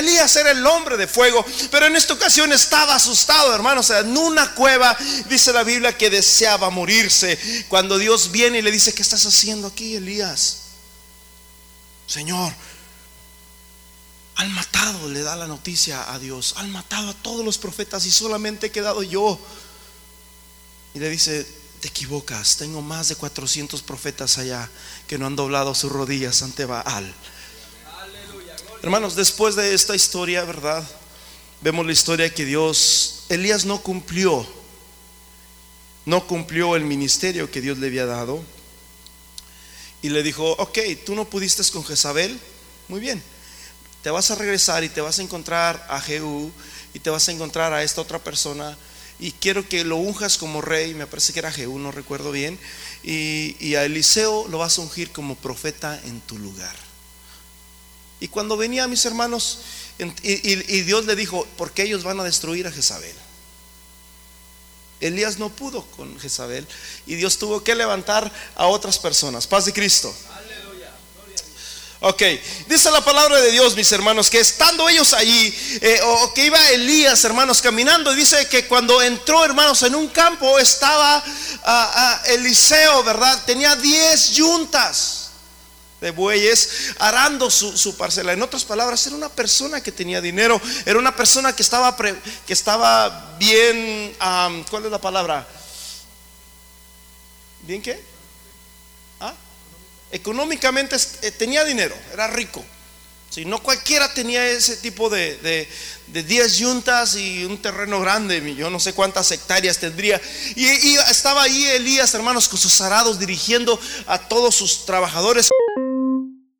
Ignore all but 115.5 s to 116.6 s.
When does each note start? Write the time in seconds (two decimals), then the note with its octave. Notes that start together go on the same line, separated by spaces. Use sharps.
115.51 C5
115.59 A#4
115.68 G#4
115.76 C4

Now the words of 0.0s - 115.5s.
Elías era el hombre de fuego, pero en esta ocasión estaba asustado, hermanos. en una cueva, dice la Biblia, que deseaba morirse. Cuando Dios viene y le dice, ¿qué estás haciendo aquí, Elías? Señor, han matado, le da la noticia a Dios, han matado a todos los profetas y solamente he quedado yo. Y le dice, te equivocas, tengo más de 400 profetas allá que no han doblado sus rodillas ante Baal. Hermanos, después de esta historia, ¿verdad? Vemos la historia que Dios, Elías no cumplió, no cumplió el ministerio que Dios le había dado. Y le dijo, ok, tú no pudiste con Jezabel, muy bien, te vas a regresar y te vas a encontrar a Jehú y te vas a encontrar a esta otra persona y quiero que lo unjas como rey, me parece que era Jehú, no recuerdo bien, y, a Eliseo lo vas a ungir como profeta en tu lugar. Y cuando venía mis hermanos, y, Dios le dijo, porque ellos van a destruir a Jezabel. Elías no pudo con Jezabel y Dios tuvo que levantar a otras personas. Paz de Cristo. Ok, dice la palabra de Dios, mis hermanos, que estando ellos allí, eh, o que iba Elías, hermanos, caminando, dice que cuando entró, hermanos, en un campo estaba Eliseo, ¿verdad? Tenía 10 yuntas de bueyes arando su, parcela. En otras palabras, era una persona que tenía dinero, era una persona que estaba, que estaba bien, ¿cuál es la palabra? ¿Bien qué? Económicamente eh, tenía dinero, era rico. Si no cualquiera tenía ese tipo de, 10 yuntas y un terreno grande, yo no sé cuántas hectáreas tendría. Y, estaba ahí Elías, hermanos, con sus arados dirigiendo a todos sus trabajadores.